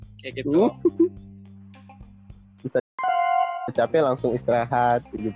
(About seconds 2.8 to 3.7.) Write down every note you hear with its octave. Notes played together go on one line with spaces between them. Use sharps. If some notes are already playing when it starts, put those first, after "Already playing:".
F5 F#5 C6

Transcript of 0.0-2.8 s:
kayak gitu. Bisa